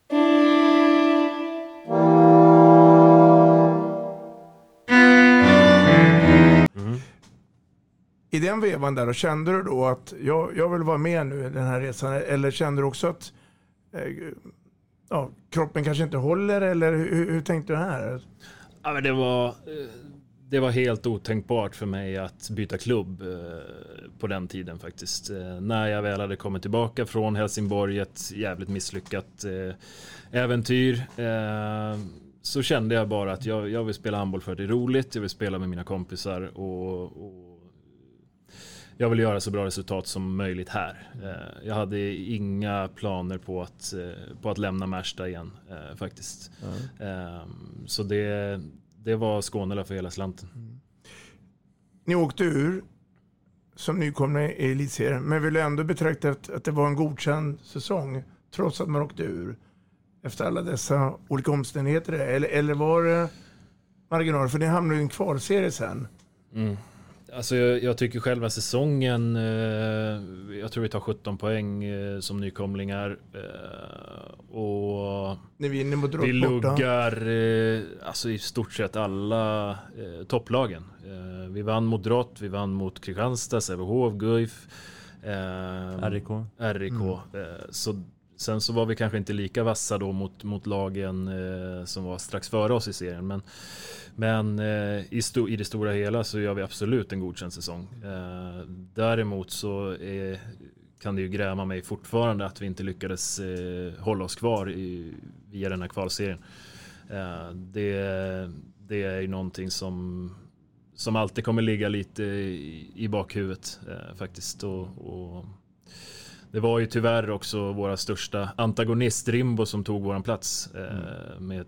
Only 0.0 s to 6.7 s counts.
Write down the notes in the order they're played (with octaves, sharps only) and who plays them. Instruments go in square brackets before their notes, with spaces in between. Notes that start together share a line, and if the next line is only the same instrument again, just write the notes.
[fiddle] D4 E4
[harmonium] E3 G3 A#3
[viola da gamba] B3 F4
F#2 D4 D5
D3 E3
E2 D#4